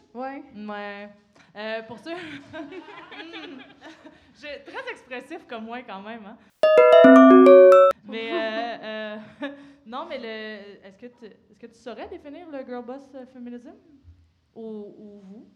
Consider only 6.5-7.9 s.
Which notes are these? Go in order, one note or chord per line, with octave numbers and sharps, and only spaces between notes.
D#5
B4
E5
C4
D6
F#4
C#5
E6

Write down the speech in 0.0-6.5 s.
pas. Ouais. Ouais. Euh, pour ceux. J'ai- très expressif comme moi, quand même. Hein?